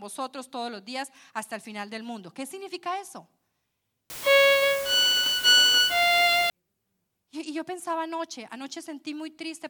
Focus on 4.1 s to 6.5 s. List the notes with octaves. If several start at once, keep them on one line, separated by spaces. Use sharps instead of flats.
C#5
F#6
F#6
F5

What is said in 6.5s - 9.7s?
Y yo pensaba anoche, anoche sentí muy triste